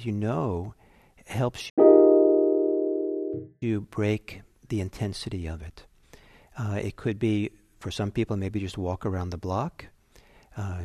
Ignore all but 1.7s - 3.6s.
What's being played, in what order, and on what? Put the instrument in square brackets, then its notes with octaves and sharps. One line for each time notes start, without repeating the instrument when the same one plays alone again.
[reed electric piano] D#4 F4 G4 G#4 A#4 D#5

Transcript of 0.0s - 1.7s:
you know helps